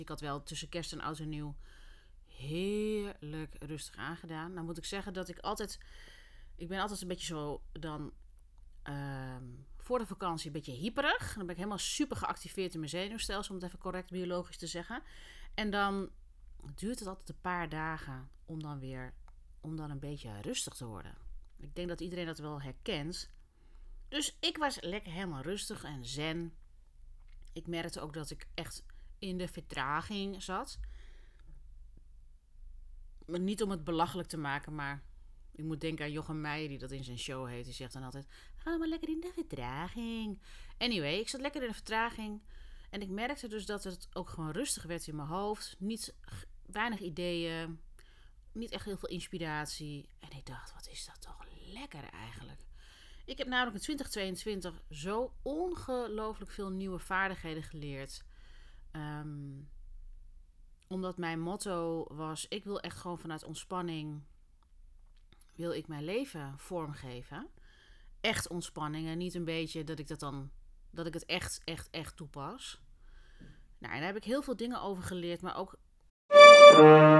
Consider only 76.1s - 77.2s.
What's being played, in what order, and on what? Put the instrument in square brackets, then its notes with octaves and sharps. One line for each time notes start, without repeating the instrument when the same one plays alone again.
[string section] D5 D6
D#3